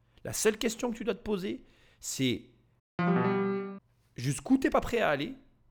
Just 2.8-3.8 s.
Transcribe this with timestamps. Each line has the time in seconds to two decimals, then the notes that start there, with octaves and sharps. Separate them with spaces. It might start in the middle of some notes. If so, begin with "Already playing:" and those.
2.99 F3
3.07 G3
3.16 B2
3.24 G3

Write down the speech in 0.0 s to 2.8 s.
La seule question que tu dois te poser, c'est